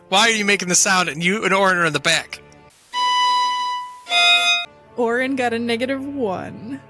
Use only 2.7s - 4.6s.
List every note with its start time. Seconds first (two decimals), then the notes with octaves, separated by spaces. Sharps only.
2.94 B5
4.09 F5 D#6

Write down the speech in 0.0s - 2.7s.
Why are you making the sound and you and Orin are in the back?